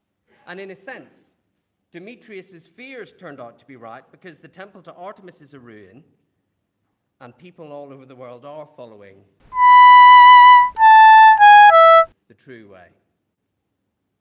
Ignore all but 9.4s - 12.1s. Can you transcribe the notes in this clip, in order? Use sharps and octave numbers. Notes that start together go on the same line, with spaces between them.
B5
A5
G#5
E5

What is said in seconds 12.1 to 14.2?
the true way.